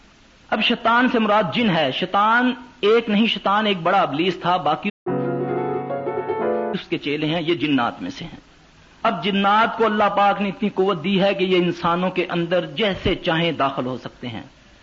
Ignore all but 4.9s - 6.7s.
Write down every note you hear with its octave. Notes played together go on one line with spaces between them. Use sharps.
C#3 F#3 B3 F#4
F4
F#4
F4 G#4
F#4 A4
G#4
F#4
C#5 F5
F#4 A4
F#4 A4
F#4 A4
A3 F4 G#4 B4 D5